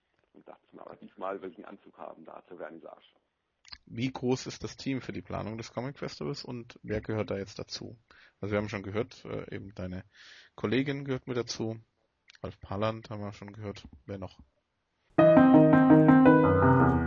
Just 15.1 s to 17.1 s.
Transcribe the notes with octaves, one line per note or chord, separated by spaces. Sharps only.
E3 D#5
C4
D#3
C4
D#3
C4
D#3 B4
F#2
C3
E2